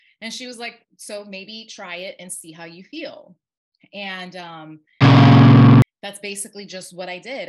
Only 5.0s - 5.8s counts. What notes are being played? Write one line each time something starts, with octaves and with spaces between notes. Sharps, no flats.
A#2 C#3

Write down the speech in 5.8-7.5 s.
that's basically just what I did.